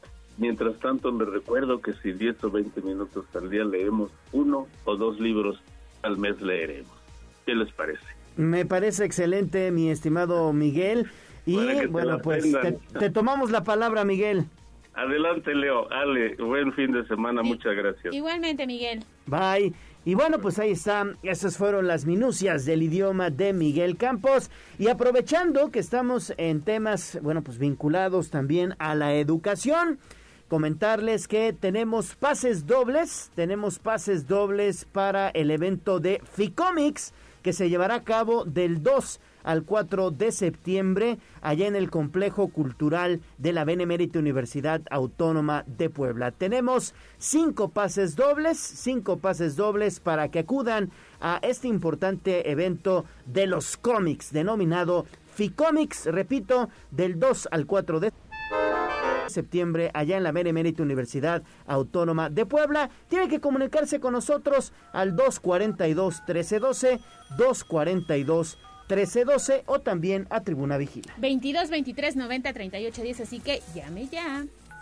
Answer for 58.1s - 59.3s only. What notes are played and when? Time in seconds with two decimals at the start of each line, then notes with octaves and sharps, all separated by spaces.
58.32 A5
58.51 D#4 G#4 A4 C5
58.70 B3 F4 A4
58.88 D5 A5 D6 G6
59.02 C4 F4 G#4 A#4 B4 C#5
59.14 E5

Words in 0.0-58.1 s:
Mientras tanto les recuerdo que si 10 o 20 minutos al día leemos uno o dos libros al mes leeremos. ¿Qué les parece? Me parece excelente, mi estimado Miguel. Y bueno, pues te, tomamos la palabra, Miguel. Adelante, Leo. Ale, buen fin de semana. Muchas gracias. Igualmente, Miguel. Bye. Y bueno, pues ahí está. Esas fueron las minucias del idioma de Miguel Campos. Y aprovechando que estamos en temas, bueno, pues vinculados también a la educación comentarles que tenemos pases dobles, tenemos pases dobles para el evento de Ficomics que se llevará a cabo del 2 al 4 de septiembre allá en el complejo cultural de la Benemérita Universidad Autónoma de Puebla. Tenemos cinco pases dobles, cinco pases dobles para que acudan a este importante evento de los cómics denominado Ficomics, repito, del 2 al 4 de